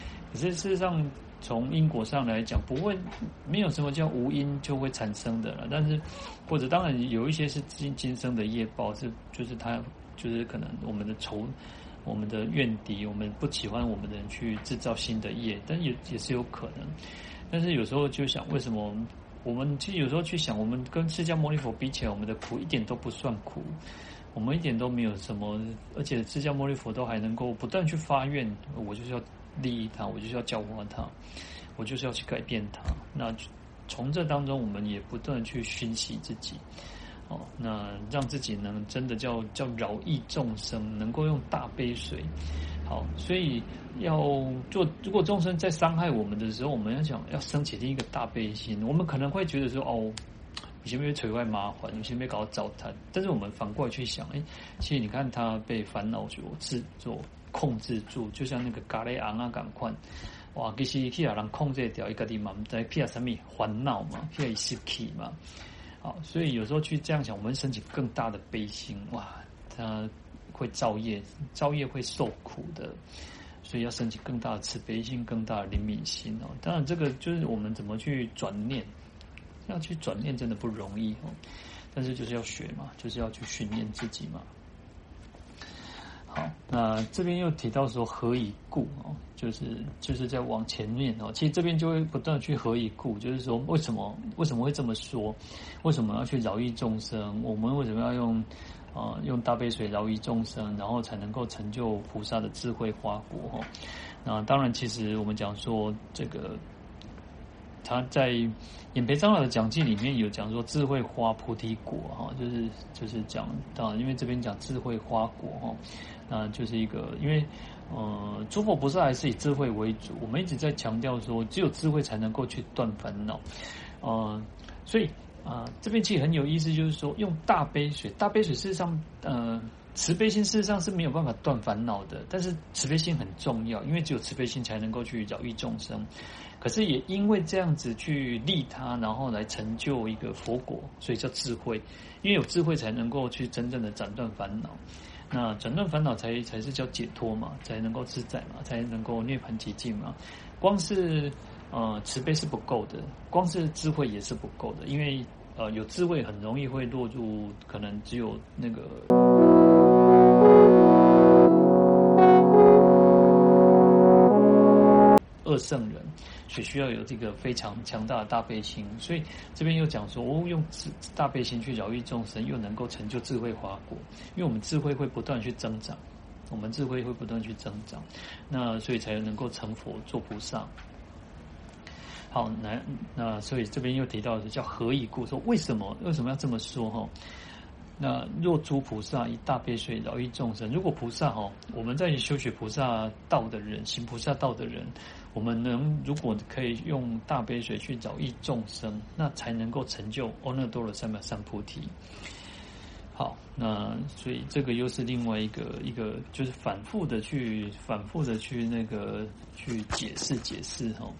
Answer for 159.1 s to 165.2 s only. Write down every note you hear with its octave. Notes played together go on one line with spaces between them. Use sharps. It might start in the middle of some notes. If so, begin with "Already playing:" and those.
Already playing: B2 F#3 B3
E4
F#4
G#4
E4
C#3 F#3 B3
F#4
G#4
B2 G#3 C#4